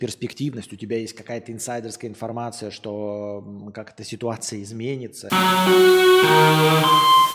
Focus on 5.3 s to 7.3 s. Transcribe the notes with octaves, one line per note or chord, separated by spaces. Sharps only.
F#3
F#4
D#3
C6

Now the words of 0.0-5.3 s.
перспективность, у тебя есть какая-то инсайдерская информация, что как эта ситуация изменится,